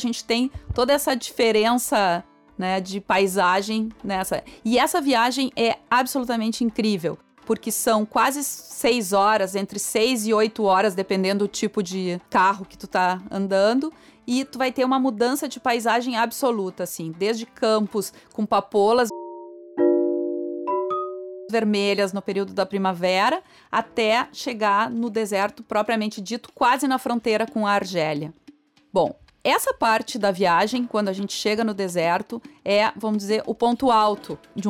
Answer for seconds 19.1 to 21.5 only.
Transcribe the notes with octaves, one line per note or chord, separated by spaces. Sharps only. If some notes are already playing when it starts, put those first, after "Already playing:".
Already playing: F4 G#4 D5 A#5
D4 F4 B4 D5
F#4 D5 B5
D#6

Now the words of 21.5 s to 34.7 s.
vermelhas no período da primavera até chegar no deserto propriamente dito, quase na fronteira com a Argélia. Bom, essa parte da viagem, quando a gente chega no deserto, é, vamos dizer, o ponto alto de